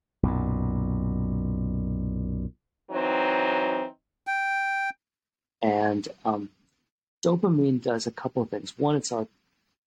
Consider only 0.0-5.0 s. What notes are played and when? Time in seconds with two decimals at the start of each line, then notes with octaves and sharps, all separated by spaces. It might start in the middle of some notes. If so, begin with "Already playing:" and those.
0.23 B1 F#2 A#2
2.91 E3 F#3 C4 D#4
4.27 G5